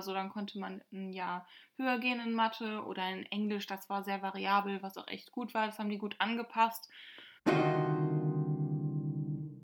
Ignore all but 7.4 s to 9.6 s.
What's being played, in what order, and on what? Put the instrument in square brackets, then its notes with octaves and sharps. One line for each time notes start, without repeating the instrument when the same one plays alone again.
[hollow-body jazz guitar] C2 D3 D#3 F4 F#4 D#5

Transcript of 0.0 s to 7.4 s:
so, dann konnte man ein Jahr höher gehen in Mathe oder in Englisch. Das war sehr variabel, was auch echt gut war. Das haben die gut angepasst.